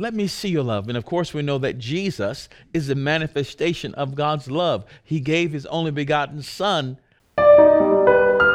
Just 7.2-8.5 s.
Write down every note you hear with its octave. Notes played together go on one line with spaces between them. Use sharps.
D5
D#4
G3
B4
F6